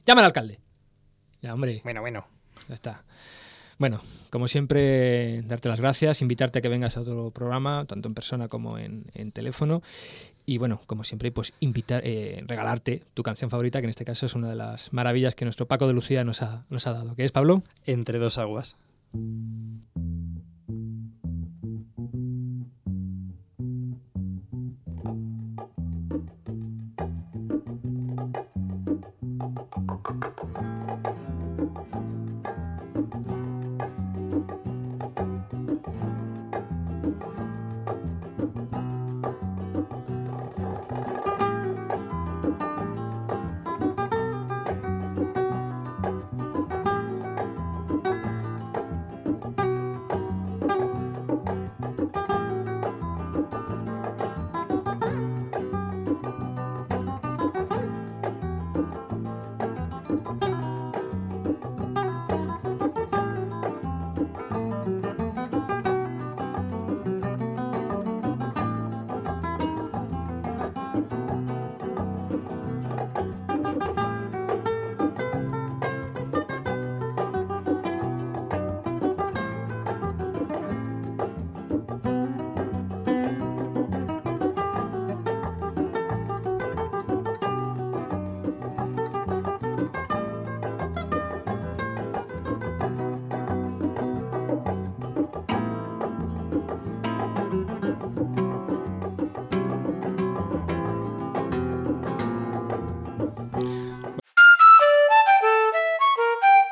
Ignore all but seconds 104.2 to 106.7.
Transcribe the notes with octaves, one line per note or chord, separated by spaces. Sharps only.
F6
E6
D5
A5
G5
A4
E5
C#6
A#4
G5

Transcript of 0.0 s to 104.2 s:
Llama al alcalde. Ya, hombre. Bueno, bueno. Ya está. Bueno, como siempre, darte las gracias, invitarte a que vengas a otro programa, tanto en persona como en, teléfono. Y bueno, como siempre, pues invitar, eh, regalarte tu canción favorita, que en este caso es una de las maravillas que nuestro Paco de Lucía nos ha, nos ha dado. ¿Qué es, Pablo? Entre dos aguas.